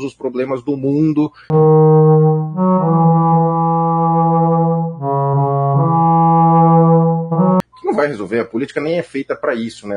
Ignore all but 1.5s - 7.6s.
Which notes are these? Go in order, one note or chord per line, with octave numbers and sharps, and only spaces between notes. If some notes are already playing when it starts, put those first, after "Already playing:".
Already playing: D#3
F#3
E3
E3
E3
C#3
C#3
E3
E3
F#3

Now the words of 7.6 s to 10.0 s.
que não vai resolver, a política nem é feita para isso, né?